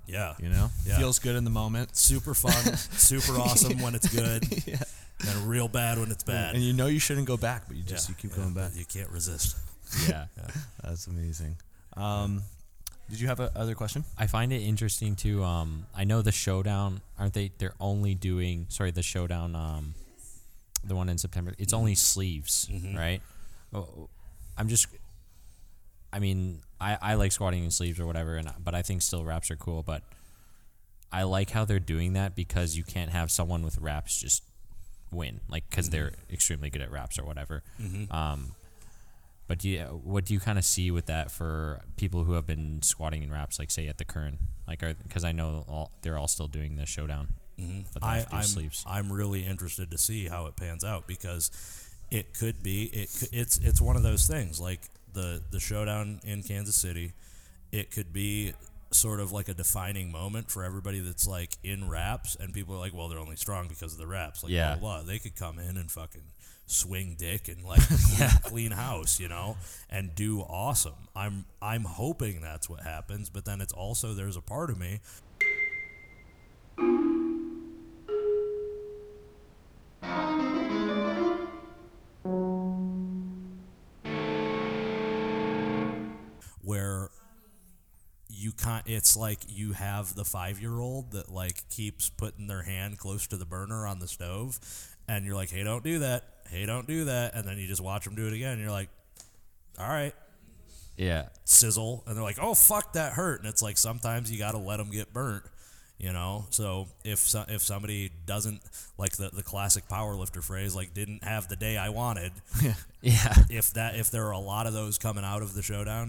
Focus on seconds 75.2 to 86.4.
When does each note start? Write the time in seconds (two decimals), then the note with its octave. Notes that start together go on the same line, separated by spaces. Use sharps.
75.41 C7
76.78 B3 D4 E4 F4
78.08 G#4
80.03 F2
80.16 D#4
80.39 C4
80.54 E4
80.70 G#3
80.89 D5
81.05 E4
81.17 F4
82.25 F#3
84.05 D#3 A3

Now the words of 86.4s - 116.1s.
where you can't it's like you have the five year old that like keeps putting their hand close to the burner on the stove and you're like hey don't do that. Hey don't do that. And then you just watch them do it again and you're like all right. Yeah, sizzle and they're like oh fuck that hurt. And it's like sometimes you gotta let them get burnt you know so if so, if somebody doesn't like the, the classic powerlifter phrase like didn't have the day i wanted yeah, if that if there are a lot of those coming out of the showdown